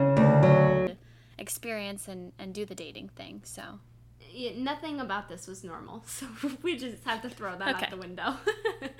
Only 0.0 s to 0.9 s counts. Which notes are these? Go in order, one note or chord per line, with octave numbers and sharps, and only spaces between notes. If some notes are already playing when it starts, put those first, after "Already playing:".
Already playing: C#3
D2
F#3